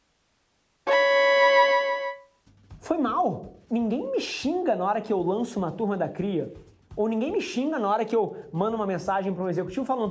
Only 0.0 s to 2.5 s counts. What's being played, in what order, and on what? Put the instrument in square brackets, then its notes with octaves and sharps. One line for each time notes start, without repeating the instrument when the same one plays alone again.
[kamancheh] C#5 B5